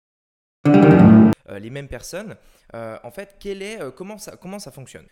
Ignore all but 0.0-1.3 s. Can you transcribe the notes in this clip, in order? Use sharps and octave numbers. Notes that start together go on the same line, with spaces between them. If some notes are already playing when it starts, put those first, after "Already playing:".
D3
G3
D#3
F#2
A2